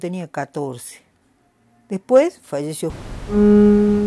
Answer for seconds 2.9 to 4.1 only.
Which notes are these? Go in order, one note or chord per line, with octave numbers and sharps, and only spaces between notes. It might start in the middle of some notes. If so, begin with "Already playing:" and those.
G#3